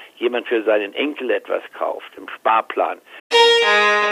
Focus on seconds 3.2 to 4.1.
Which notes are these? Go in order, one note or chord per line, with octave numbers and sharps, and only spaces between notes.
A#4
G#3